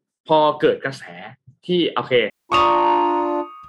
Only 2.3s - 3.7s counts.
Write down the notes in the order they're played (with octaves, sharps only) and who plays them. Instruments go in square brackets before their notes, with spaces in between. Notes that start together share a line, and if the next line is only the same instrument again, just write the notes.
[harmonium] D4 F4 [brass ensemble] A#5 [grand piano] C#6 D#6 F7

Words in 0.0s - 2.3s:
พอเกิดกระแสที่โอเค